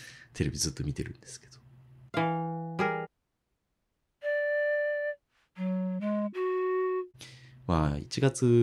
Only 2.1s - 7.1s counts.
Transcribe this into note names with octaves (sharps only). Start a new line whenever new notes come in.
E3 F5
G3 G#4 A#4
D5
F#3
G#3
F#4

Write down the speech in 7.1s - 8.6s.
まあ、1月